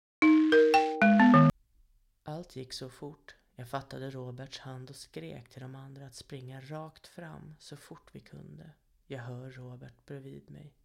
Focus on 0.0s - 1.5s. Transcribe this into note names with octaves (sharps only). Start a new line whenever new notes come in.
D#4
A#4
G5
G#3
B3
D#3